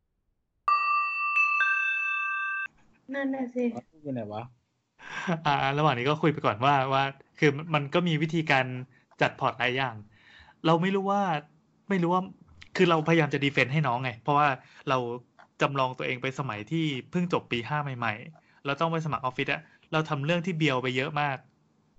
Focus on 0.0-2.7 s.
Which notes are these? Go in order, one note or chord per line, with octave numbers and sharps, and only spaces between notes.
D6
E7
G6